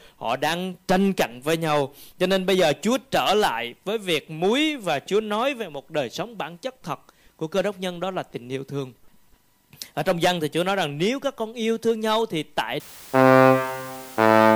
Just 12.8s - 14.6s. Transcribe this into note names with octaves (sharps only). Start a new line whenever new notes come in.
C3
A2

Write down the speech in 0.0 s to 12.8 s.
Họ đang tranh cạnh với nhau. Cho nên bây giờ Chúa trở lại với việc muối và Chúa nói về một đời sống bản chất thật của cơ đốc nhân, đó là tình yêu thương. Ở trong dân thì Chúa nói rằng nếu các con yêu thương nhau thì tại